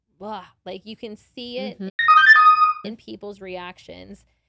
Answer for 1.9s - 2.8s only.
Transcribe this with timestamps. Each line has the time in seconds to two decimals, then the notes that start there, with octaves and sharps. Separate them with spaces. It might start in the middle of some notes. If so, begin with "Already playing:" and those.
1.99 A#6
2.08 D#6
2.17 G6
2.26 A6
2.36 D#6